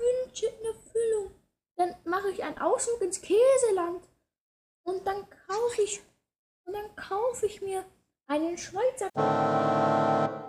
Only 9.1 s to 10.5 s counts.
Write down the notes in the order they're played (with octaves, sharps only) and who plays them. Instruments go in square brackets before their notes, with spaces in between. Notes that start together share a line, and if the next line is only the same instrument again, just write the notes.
[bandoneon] A2 D3 D#3 A3 C4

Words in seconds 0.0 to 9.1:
Wünsche in Erfüllung. Dann mache ich einen Ausflug ins Käseland. Und dann kaufe ich und dann kaufe ich mir einen Schweizer